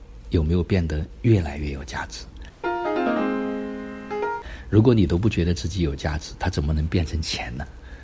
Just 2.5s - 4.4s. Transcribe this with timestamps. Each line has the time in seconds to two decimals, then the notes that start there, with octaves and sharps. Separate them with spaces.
2.64 F4 A#4
2.84 D#4 G#4
2.95 C4 F4
3.06 A#3 D#4
3.16 G#3 C4
4.10 G#4
4.22 A#4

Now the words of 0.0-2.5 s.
有没有变得越来越有价值？